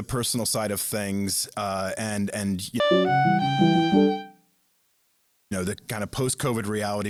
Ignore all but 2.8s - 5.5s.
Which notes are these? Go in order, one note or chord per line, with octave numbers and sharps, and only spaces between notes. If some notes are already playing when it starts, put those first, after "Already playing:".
Already playing: D5
F#3 C#4 F#4 C#5
C#3 F#5
E3 G3
C#3 G5
E3 G3
E3
G3 D4 A4